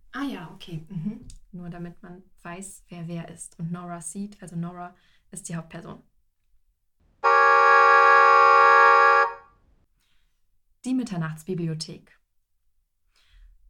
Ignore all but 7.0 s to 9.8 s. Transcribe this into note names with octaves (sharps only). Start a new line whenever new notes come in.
G4 A#4 C#5 G#5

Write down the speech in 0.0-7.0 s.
Ah ja, okay. Mhm. Nur damit man weiß, wer wer ist. Und Nora Seed, also Nora, ist die Hauptperson.